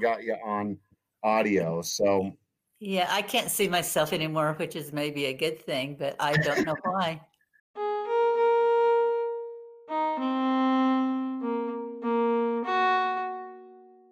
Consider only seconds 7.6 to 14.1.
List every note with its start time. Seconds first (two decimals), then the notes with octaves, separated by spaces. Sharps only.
7.76 G#4
8.07 A#4
8.37 A#4
9.89 D#4
10.19 C4
11.42 A#3
12.03 A#3
12.64 F#4